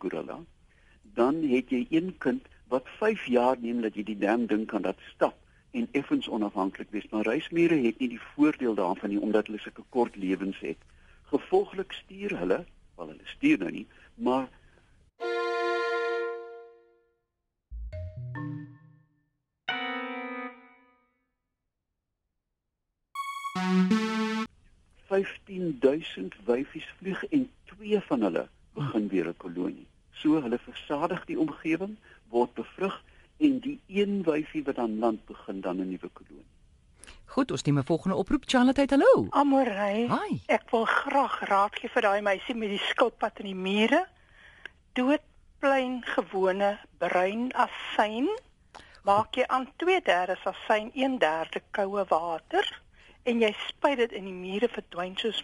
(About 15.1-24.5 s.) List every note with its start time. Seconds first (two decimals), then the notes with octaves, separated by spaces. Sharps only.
15.22 F4 A#4
17.71 A1
17.93 F2 D#5
18.17 B2
18.35 D#3 D4
19.69 B3 C4 A#4 F#5
23.15 C#6
23.55 F#3
23.91 A3